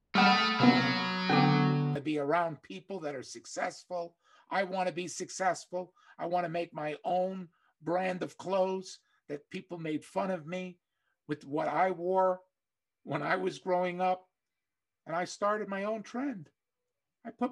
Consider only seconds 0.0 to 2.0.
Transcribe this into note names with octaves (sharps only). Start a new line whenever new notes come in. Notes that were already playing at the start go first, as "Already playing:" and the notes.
G3 A3 A4 F#5 B5 D#6 F6
C3 F#3 A#3 B3
D3 B3 F#5 G5 D6